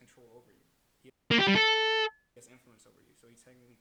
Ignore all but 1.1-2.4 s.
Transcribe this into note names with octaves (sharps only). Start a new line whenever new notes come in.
A#3
G4
G3
A4